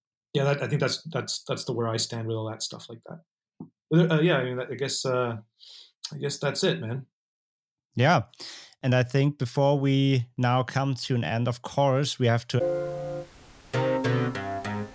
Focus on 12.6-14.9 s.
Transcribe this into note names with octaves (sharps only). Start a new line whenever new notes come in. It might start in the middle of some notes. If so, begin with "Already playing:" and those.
Already playing: D3 F3
C3 D#3
B2 D3
G2
G#2